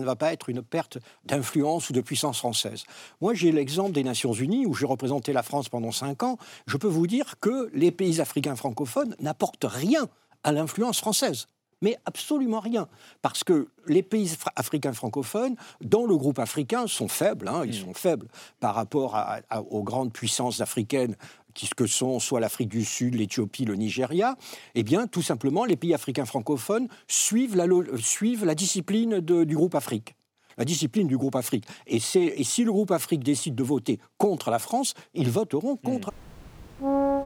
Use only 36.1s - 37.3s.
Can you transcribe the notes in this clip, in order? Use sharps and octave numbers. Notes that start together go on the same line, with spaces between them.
C#4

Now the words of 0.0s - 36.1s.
va pas être une perte d'influence ou de puissance française? Moi, j'ai l'exemple des Nations Unies, où j'ai représenté la France pendant cinq ans. Je peux vous dire que les pays africains francophones n'apportent rien à l'influence française mais absolument rien. Parce que les pays africains francophones, dans le groupe africain, sont faibles. Hein, ils mm. sont faibles par rapport aux grandes puissances africaines qui que sont soit l'Afrique du Sud, l'Éthiopie, le Nigeria, eh bien, tout simplement, les pays africains francophones suivent la, suivent la discipline du groupe Afrique. La discipline du groupe Afrique. Et, et si le groupe Afrique décide de voter contre la France, ils voteront contre